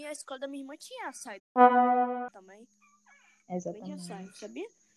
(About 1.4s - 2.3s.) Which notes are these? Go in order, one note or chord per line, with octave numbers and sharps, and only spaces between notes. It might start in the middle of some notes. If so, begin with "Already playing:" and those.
B3